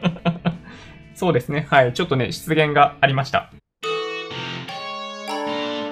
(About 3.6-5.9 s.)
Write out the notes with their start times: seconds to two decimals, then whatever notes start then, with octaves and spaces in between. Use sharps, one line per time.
3.84 E3 F#4 A4 D#6
4.31 C3 F3
4.69 G#3 C#5 G5
5.28 D4 A4 G5 A#5 B5
5.47 A#3 C6